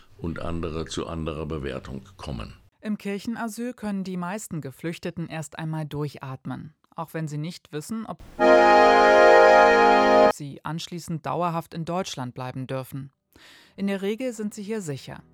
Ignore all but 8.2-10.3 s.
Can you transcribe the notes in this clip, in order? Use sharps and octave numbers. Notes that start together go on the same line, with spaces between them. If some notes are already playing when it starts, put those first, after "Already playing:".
G#3 C4 F4 A#4 D#5 G#5